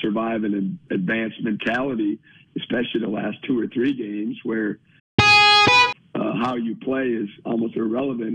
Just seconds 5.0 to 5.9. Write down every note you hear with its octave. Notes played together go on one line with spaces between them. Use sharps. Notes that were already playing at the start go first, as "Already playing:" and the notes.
G#4
B4